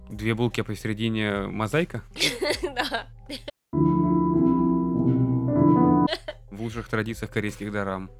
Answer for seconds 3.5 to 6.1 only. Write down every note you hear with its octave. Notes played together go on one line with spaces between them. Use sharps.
D2 D3 F3 E4
E4
C2 C3 F3 E4
C2 B2
D4
E2 D3 F3 E4
B3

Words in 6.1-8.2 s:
В лучших традициях корейских дорам.